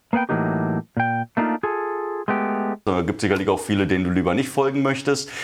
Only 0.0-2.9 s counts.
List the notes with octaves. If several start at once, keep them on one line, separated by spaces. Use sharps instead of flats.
A#3 B3 B4 F#5 G5
A2 E3 F#3 A#3 D#4 G4
A#2 G5
A3 A#3 D4 D#4 F4
F4 G#4 A4
G#3 A3 B3 G4